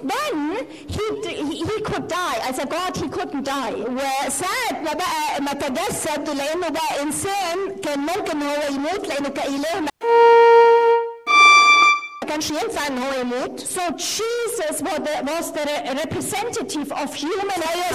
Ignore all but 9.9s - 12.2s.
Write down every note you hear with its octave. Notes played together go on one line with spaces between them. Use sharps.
A#4
D6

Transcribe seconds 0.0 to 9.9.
then he, he, he could die. As a God, he couldn't die. وساعة ما بقى ما تجسد لأنه بقى إنسان كان ممكن هو يموت لأنه كإله ما